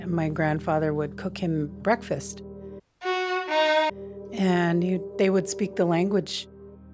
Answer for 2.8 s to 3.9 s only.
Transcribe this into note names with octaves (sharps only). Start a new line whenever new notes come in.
F#4
D#4